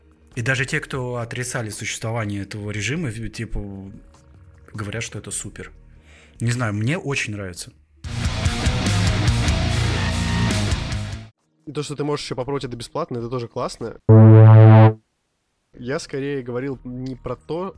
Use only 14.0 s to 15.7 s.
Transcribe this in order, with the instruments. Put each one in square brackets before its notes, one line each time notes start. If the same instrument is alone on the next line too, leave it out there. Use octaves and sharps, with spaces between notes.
[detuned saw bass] A2